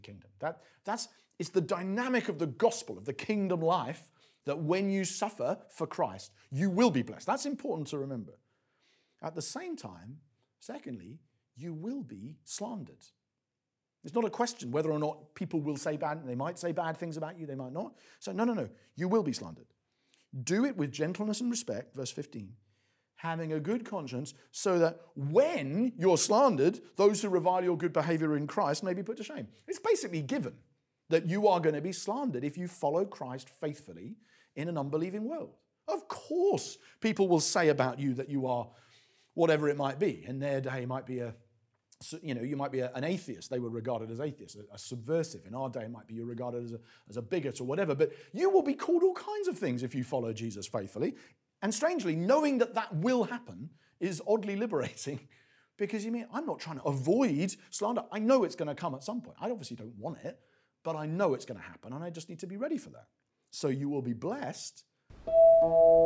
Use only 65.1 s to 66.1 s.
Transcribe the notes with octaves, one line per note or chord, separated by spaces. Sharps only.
E5
E3